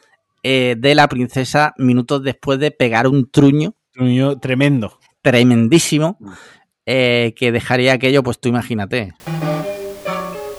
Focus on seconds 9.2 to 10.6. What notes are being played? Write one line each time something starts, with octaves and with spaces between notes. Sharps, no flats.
D#3
D3 D#3 D4
G3
F3 C#5 D5
G#4